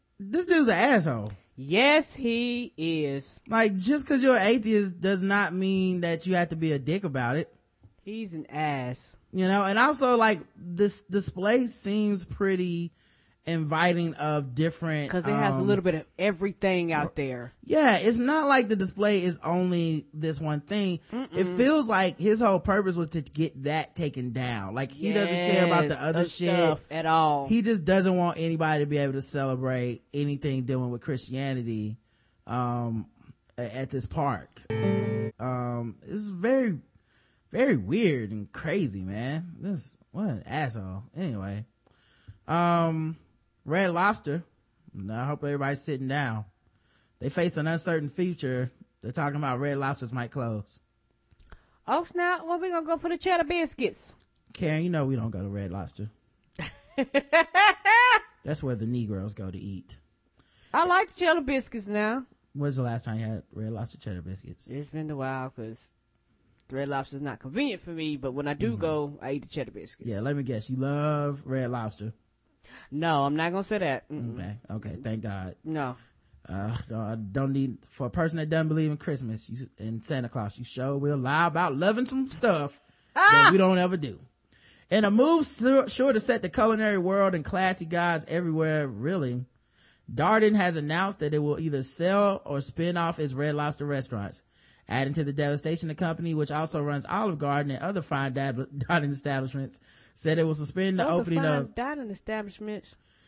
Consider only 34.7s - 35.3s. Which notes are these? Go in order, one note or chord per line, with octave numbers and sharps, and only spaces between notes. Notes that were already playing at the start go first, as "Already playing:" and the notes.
Already playing: A2 C3 A4
G3
G3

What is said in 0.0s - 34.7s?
This dude's an asshole. Yes, he is. Like, just cause you're an atheist does not mean that you have to be a dick about it. He's an ass. You know, and also like this display seems pretty inviting of different. Cause it has a um, little bit of everything out there. Yeah, it's not like the display is only this one thing. It feels like his whole purpose was to get that taken down. Like he doesn't care about the other shit stuff at all. He just doesn't want anybody to be able to celebrate anything dealing with Christianity, um, at this park.